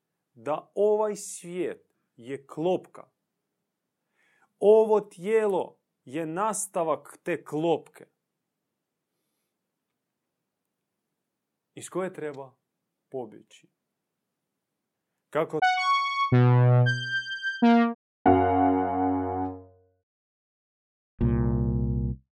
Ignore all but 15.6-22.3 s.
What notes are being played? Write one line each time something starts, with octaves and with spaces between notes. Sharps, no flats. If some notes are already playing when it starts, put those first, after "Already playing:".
F#5
C#6
B2
G6
A#3
F#2 F#4 F5 F#5
C2 A#2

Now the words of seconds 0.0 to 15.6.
Da ovaj svijet je klopka. Ovo tijelo je nastavak te klopke. Iz koje treba pobjeći. Kako